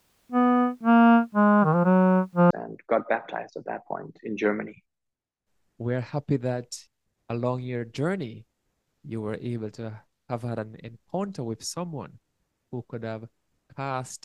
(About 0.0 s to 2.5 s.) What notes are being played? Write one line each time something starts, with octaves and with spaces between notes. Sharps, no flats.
B3
A#3
G#3
D#3
F3
F#3
F3